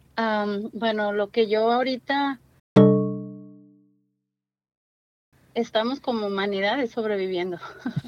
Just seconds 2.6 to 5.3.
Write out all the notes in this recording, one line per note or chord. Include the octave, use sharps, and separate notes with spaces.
C3 G3 D4 A4 D#5 C#6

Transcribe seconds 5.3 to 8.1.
estamos como humanidad sobreviviendo,